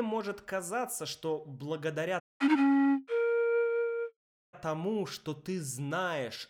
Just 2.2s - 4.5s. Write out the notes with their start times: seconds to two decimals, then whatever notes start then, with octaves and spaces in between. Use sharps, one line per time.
2.41 C#4
2.49 D#4
2.57 C#4
3.09 A#4